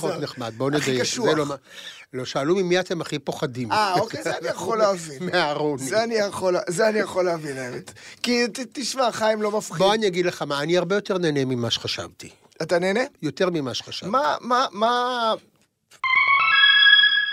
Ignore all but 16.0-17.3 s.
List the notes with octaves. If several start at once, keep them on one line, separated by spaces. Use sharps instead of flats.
C6
C#6
C#6
E6
G#6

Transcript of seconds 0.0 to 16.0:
פחות נחמד, בואו הכי נדייק. קשוח. זה לא מה- לא, שאלו ממי אתם הכי פוחדים. אה, אוקיי, זה אני יכול להבין. מהארוני. זה אני יכול, זה אני יכול להבין, האמת. כי ת- תשמע, חיים לא מפחיד. בוא אני אגיד לך מה, אני הרבה יותר נהנה ממה שחשבתי. אתה נהנה? יותר ממה שחשבתי. מה, מה, מה...